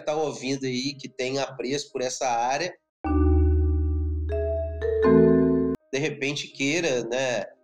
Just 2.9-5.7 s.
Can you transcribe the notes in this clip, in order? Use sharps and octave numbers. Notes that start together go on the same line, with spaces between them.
D#2 D4 F#4
G#4 E5
A4 A#4
E3 A3 C4 F#4 A4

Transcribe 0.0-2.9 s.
está ouvindo aí, que tem apreço por essa área,